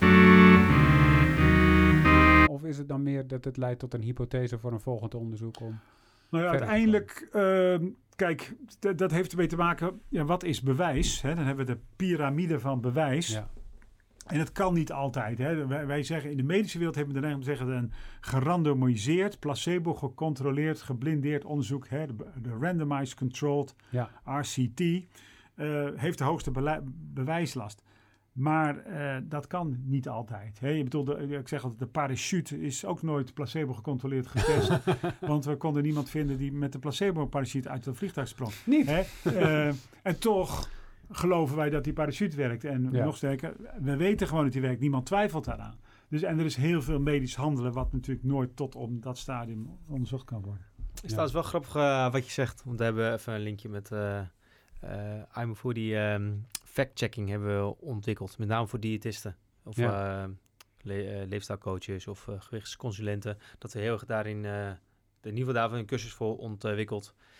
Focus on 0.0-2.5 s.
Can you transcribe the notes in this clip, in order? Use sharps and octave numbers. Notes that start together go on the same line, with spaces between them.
F#2 F#3 A3 D4
D2 C3 D#3
D#2 D#3 F#3
D#2 D#3 G3 C4 D#4